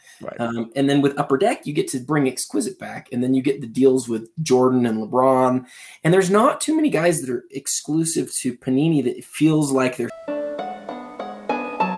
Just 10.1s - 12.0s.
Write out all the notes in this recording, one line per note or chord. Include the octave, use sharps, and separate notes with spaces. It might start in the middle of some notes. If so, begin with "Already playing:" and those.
Already playing: E5
A3 D4
G#3 F#5
B3 D4 F#5
G#3 F#5
B3 D4 G#5
F#3 A5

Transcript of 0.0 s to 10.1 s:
Right. Um, and then with Upper Deck, you get to bring Exquisite back, and then you get the deals with Jordan and LeBron. And there's not too many guys that are exclusive to Panini that feels like they're